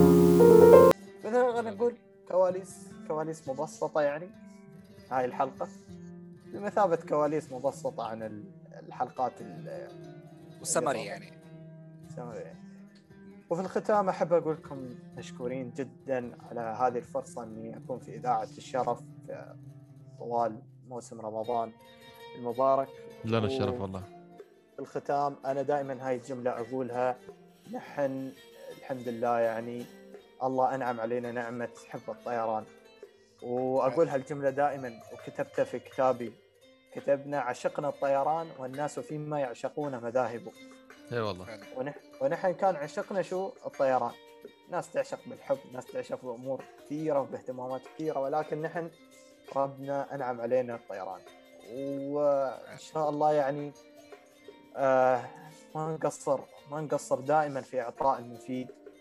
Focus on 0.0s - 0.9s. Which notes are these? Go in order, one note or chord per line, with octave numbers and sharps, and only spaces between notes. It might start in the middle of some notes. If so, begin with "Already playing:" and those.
Already playing: F2 C#3 F3 F4
A#4
A4
A#4
C5